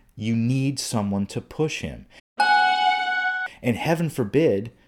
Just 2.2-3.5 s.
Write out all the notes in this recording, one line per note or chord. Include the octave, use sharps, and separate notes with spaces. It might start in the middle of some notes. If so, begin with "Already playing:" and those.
F#5 G#5 F#6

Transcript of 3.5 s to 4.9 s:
And heaven forbid,